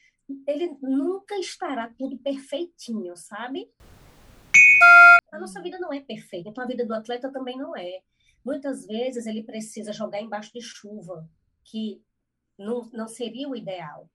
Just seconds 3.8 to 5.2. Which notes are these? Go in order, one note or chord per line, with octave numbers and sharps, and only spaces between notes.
C#7 D#7
F5